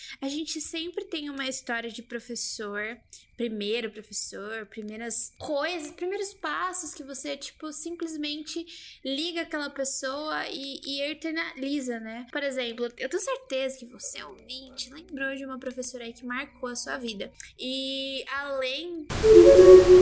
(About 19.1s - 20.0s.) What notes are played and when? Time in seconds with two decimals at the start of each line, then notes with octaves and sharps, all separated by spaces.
19.23 A4
19.34 F4
19.45 C#5
19.56 F#4